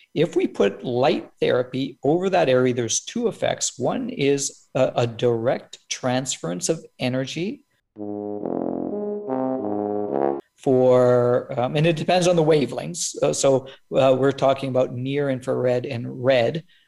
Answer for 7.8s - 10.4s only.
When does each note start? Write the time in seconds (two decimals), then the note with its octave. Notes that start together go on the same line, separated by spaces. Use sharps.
7.98 G#2
8.40 F1
8.91 G#3
9.28 C3
9.59 G#2
10.08 C#2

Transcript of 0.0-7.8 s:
if we put light therapy over that area, there's two effects. One is a, a direct transference of energy